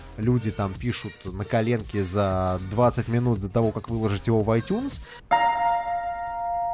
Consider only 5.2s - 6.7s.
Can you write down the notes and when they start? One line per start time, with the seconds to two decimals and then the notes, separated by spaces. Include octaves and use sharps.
5.31 F5 A#5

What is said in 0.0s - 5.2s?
люди там пишут на коленке за 20 минут до того, как выложить его в iTunes.